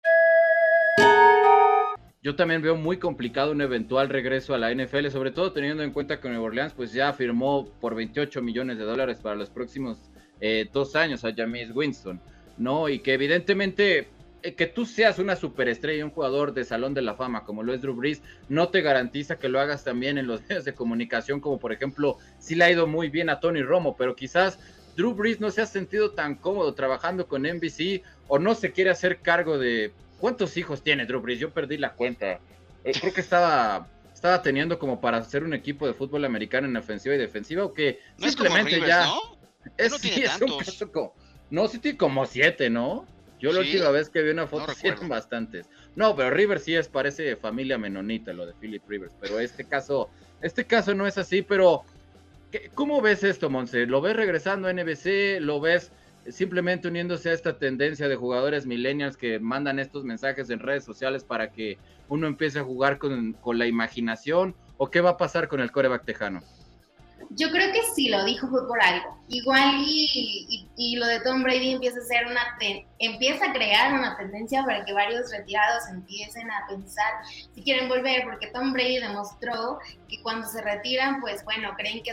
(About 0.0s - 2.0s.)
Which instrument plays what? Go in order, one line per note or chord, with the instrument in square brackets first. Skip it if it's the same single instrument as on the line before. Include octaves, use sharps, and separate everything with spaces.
[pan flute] E5 [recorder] G#6
[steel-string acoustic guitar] G#4 A4 F#5 [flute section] A#5
[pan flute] G5 [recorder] D#6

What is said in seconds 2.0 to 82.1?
yo también veo muy complicado un eventual regreso a la NFL, sobre todo teniendo en cuenta que Nueva Orleans pues ya firmó por 28 millones de dólares para los próximos eh, dos años a James Winston, ¿no? Y que evidentemente eh, que tú seas una superestrella, un jugador de salón de la fama como lo es Drew Brees, no te garantiza que lo hagas también en los medios de comunicación, como por ejemplo, sí le ha ido muy bien a Tony Romo, pero quizás Drew Brees no se ha sentido tan cómodo trabajando con NBC o no se quiere hacer cargo de cuántos hijos tiene Drew Brees. Yo perdí la cuenta. Eh, creo que estaba estaba teniendo como para hacer un equipo de fútbol americano en ofensiva y defensiva o que simplemente ya ¿no? es, no sí, tiene es un caso como, no, sí tiene como siete, ¿no? Yo la última vez que vi una foto no sí eran bastantes. No, pero Rivers sí es, parece familia menonita lo de Philip Rivers, pero este caso, este caso no es así, pero ¿qué- ¿cómo ves esto, Monse? ¿Lo ves regresando a NBC? ¿Lo ves simplemente uniéndose a esta tendencia de jugadores millennials que mandan estos mensajes en redes sociales para que uno empiece a jugar con, con la imaginación? ¿O qué va a pasar con el coreback tejano? Yo creo que sí lo dijo fue por algo. Igual y, y- lo de Tom Brady empieza a ser una empieza a crear una tendencia para que varios retirados empiecen a pensar si quieren volver, porque Tom Brady demostró que cuando se retiran, pues bueno, creen que